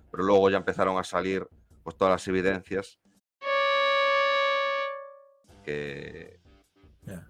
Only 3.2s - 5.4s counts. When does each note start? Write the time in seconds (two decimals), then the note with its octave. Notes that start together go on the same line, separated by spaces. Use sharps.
3.44 C#5 D5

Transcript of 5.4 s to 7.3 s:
que, yeah.